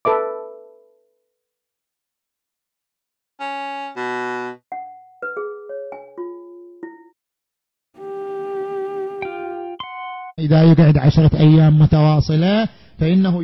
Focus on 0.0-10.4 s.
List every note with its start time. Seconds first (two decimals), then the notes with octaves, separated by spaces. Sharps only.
0.05 A4 B4 E5 D6
3.40 C#4
3.96 B2
4.72 F#5
5.22 B4
5.37 G#4
5.69 C#5
5.92 G#5
6.18 F4
6.83 E4
7.99 G4
9.22 F4 G5
9.80 F#5 C6